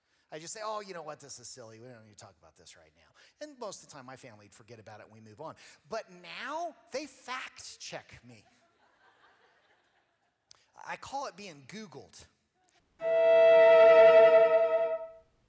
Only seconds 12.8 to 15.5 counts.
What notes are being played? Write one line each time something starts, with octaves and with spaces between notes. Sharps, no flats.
A#4 E5